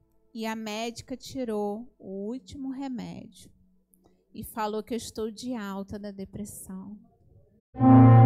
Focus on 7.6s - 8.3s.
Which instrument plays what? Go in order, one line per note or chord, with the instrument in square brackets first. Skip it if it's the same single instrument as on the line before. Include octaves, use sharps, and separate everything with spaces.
[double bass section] A#2 C4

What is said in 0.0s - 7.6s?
e a médica tirou o último remédio e falou que eu estou de alta da depressão.